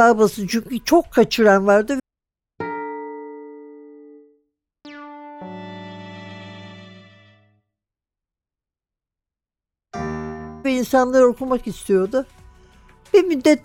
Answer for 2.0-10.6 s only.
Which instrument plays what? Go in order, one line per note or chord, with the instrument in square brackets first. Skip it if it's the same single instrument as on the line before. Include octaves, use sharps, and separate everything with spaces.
[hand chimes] D4 A4 B6 [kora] A#4
[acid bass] D4
[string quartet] G#2 D5 E5 [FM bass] F#3
[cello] D#2 [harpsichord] G4 F5